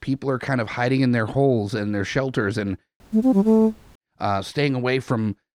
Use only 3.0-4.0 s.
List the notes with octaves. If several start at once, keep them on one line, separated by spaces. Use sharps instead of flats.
A3
C4
G3
A3